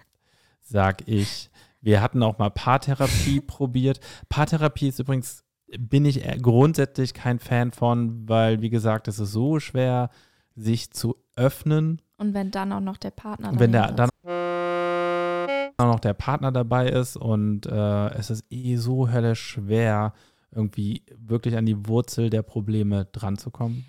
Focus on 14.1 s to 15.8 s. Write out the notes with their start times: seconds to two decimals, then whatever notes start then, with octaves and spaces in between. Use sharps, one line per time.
14.27 F3
15.47 C#4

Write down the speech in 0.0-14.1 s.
sag ich. Wir hatten auch mal Paartherapie probiert. Paartherapie ist übrigens, bin ich grundsätzlich kein Fan von, weil, wie gesagt, es ist so schwer, sich zu öffnen Und wenn dann auch noch der Partner Und wenn der, daneben dann